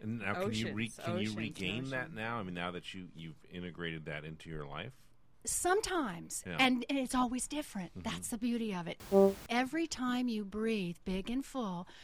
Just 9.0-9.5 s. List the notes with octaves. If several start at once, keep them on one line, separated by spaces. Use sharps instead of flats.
G3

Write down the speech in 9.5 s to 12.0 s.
Every time you breathe big and full